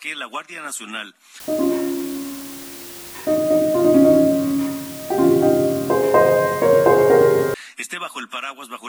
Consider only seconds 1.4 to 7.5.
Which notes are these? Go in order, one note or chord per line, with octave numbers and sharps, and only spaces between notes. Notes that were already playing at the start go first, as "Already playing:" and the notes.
D#4
C#4 F4
D#4
D#4
F4
D#4
C#4
D#4
G4
C#4 F4
D#4 G4
G#4 C5
C5 D#5
A#4 C#5
G#4 C5
G4 A#4